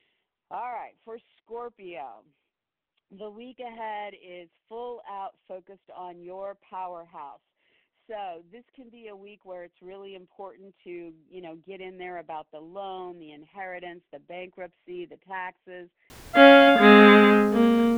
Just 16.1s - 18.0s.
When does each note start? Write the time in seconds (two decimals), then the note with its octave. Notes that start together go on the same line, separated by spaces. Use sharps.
16.35 C#4 F5
16.80 G#3 C4
17.53 A#3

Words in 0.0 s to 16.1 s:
All right, for Scorpio the week ahead is full out focused on your powerhouse. So this can be a week where it's really important to, you know, get in there about the loan, the inheritance, the bankruptcy, the taxes,